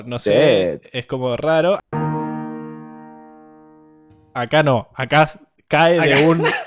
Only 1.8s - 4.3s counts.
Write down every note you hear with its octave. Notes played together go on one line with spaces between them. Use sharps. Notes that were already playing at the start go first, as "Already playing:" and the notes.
D#3 A#3 A#5